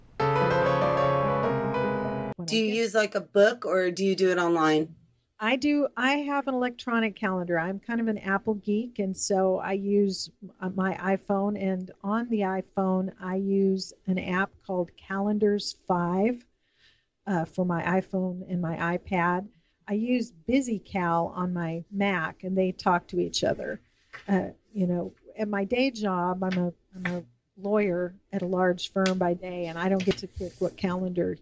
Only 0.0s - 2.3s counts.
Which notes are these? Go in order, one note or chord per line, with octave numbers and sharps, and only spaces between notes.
C#3 A4
B4
F3
C5
C#3 C#5
F3 D5
C#5
C#3
G#3
B4
C3 A#4
G#3
B4
G#3
C3